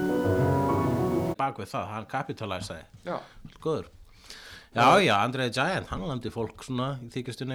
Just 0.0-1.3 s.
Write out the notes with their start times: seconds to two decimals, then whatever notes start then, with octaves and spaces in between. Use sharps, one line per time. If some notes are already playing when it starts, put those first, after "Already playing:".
Already playing: D3 F#3 F#6
0.09 B3
0.24 F#2
0.39 C#3
0.54 G3
0.69 E2 C#6
0.83 B2
0.98 F#3
1.13 E3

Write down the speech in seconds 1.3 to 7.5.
bak við það, hann kapitalæsaði, Já, góður. Já, já, Andre the Giant, hann landi fólk svona í þykjustunni